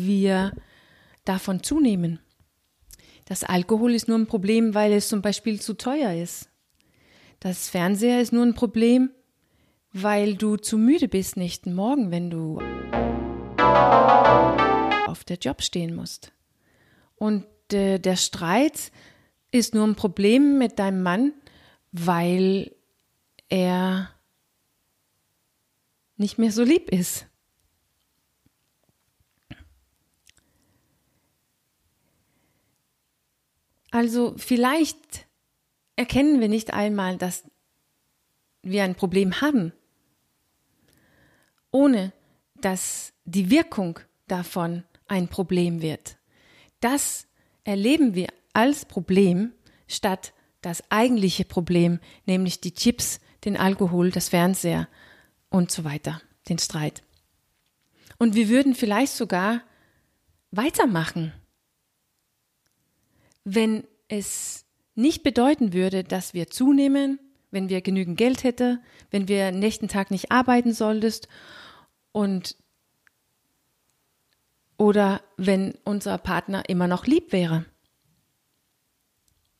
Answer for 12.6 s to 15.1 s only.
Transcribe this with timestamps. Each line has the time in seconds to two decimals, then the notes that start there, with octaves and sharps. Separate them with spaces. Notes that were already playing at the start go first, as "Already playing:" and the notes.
Already playing: C2 A#2 G#4
12.93 C2 A#2
13.58 C2 B2 D4 E4
13.75 B3 C#4
13.92 A#3 C4
14.08 B3 C#4
14.24 C2 B2 D4 E4
14.58 G4 A4
14.91 G#4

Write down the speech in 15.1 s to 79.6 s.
auf der Job stehen musst. Und äh, der Streit ist nur ein Problem mit deinem Mann, weil er nicht mehr so lieb ist. Also vielleicht erkennen wir nicht einmal, dass wir ein Problem haben, ohne dass die Wirkung davon ein Problem wird. Das erleben wir als Problem statt das eigentliche Problem, nämlich die Chips, den Alkohol, das Fernseher und so weiter, den Streit. Und wir würden vielleicht sogar weitermachen, wenn es nicht bedeuten würde, dass wir zunehmen, wenn wir genügend Geld hätten, wenn wir nächsten Tag nicht arbeiten solltest und oder wenn unser Partner immer noch lieb wäre.